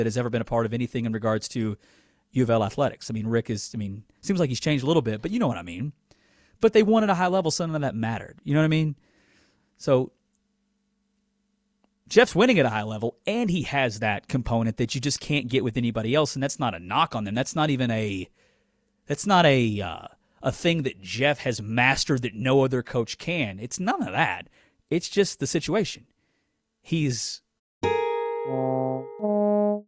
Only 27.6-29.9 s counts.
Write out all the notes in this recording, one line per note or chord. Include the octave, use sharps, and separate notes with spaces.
G#4 A#4
C3
G#3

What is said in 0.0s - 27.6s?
that has ever been a part of anything in regards to U of L athletics. I mean, Rick is, I mean, seems like he's changed a little bit, but you know what I mean. But they won at a high level, so none of that mattered. You know what I mean? So Jeff's winning at a high level, and he has that component that you just can't get with anybody else, and that's not a knock on them. That's not even a, that's not a, uh, a thing that Jeff has mastered that no other coach can. It's none of that. It's just the situation. He's